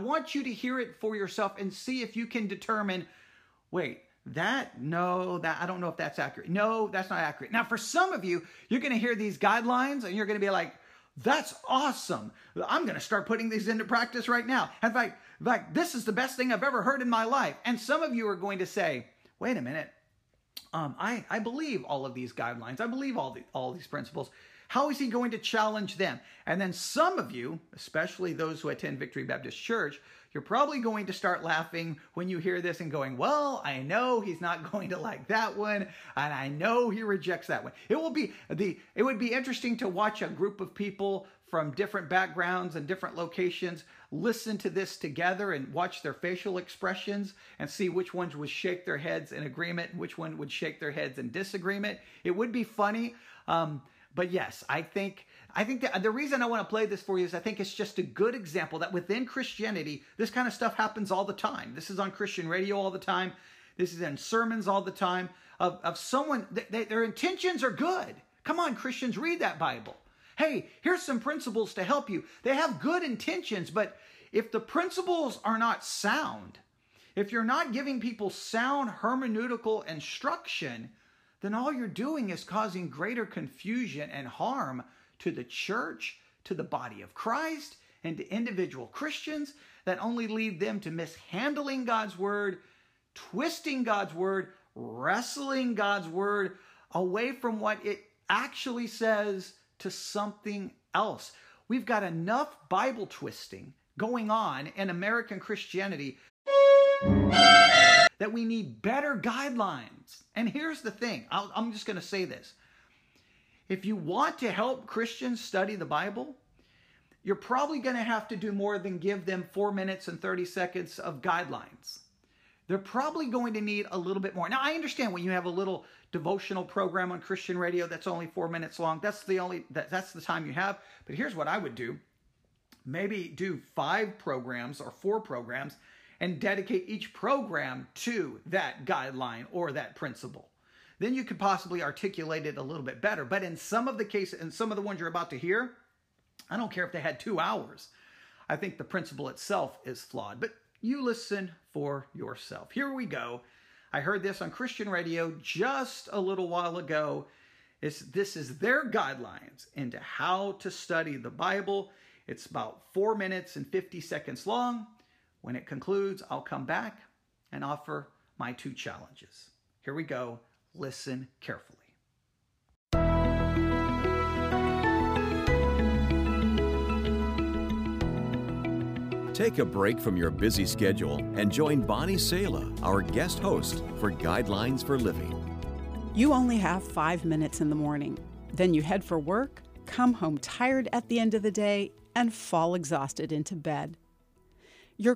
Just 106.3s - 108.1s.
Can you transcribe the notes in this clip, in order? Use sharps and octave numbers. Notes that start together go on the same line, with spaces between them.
C#5
C#2 G2
F5 F#5 E6 G6
E5 F5 F6 A6 B6